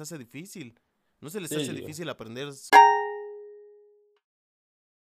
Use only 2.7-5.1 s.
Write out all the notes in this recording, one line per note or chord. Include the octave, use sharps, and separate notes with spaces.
G#4 G5 A#5